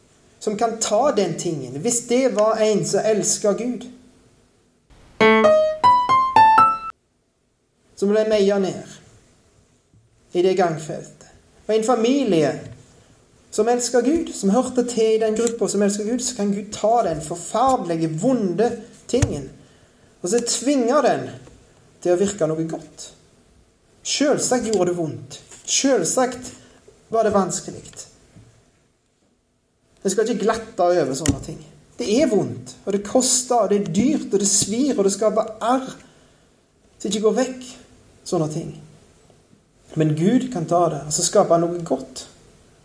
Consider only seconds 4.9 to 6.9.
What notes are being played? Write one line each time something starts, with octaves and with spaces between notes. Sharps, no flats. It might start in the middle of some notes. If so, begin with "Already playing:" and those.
A3
D#5
B5
C6
A5
E6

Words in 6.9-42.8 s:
så ble meia ned i det gangfeltet, og en familie som elsker Gud, som hørte til i den gruppa som elsker Gud, så kan Gud ta den forferdelige, vonde tingen og så tvinge den til å virke noe godt. Selvsagt gjorde det vondt. Selvsagt var det vanskelig. En skal ikke glatte over sånne ting. Det er vondt, og det koster, og det er dyrt, og det svir, og det skaper arr som ikke går vekk. Sånne ting. Men Gud kan ta det, og så skaper han noe godt